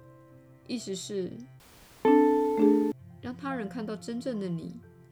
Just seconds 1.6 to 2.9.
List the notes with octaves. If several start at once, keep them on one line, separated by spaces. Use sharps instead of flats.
C4 D4 A4
A3 D4 G#4